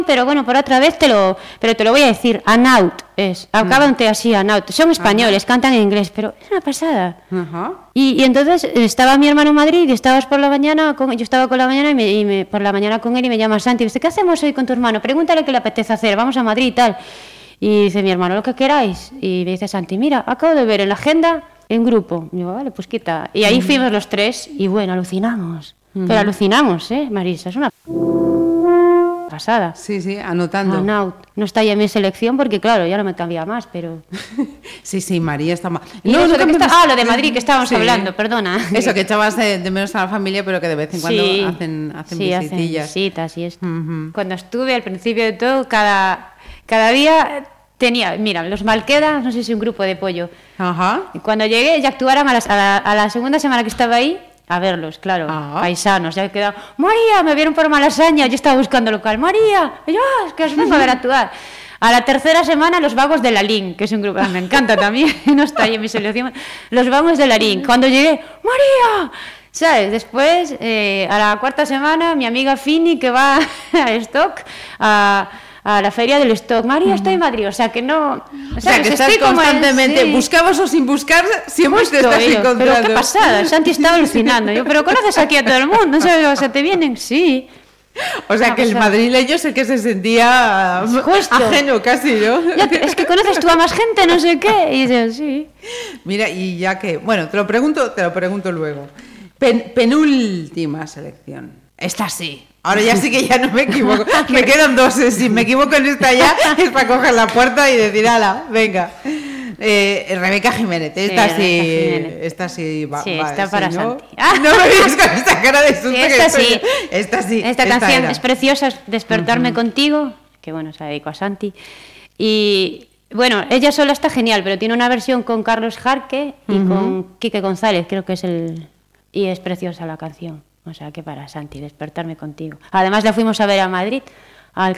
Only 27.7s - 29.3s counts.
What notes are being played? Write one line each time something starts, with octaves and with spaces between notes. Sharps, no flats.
C#2 C3 F3 E4
F4